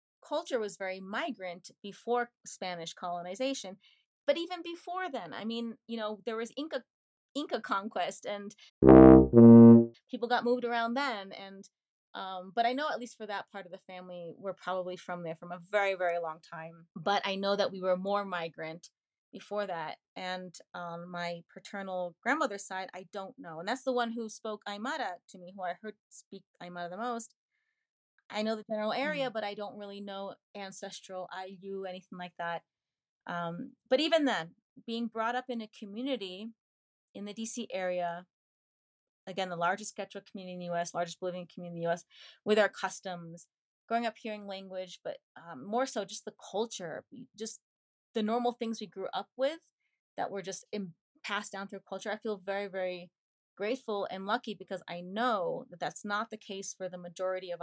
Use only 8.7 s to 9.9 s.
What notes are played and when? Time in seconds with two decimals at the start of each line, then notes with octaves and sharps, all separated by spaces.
8.83 C2
9.34 A#2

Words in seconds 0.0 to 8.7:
culture was very migrant before Spanish colonization. But even before then, I mean, you know, there was Inca Inca conquest and